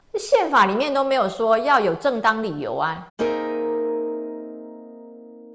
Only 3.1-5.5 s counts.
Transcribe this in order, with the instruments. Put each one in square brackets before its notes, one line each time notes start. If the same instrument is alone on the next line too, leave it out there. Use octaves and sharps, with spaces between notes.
[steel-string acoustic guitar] A#3 C4 D#4 G#4 A#4 E5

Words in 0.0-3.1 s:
宪法里面都没有说要有正当理由啊！